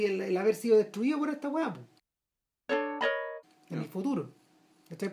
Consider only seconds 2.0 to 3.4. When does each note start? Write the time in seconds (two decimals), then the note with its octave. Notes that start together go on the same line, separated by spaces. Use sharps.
2.69 D4 D#4 A4 C#5
3.01 A#4 C#5 D#5 B5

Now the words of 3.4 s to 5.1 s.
en el futuro. ¿Cachai?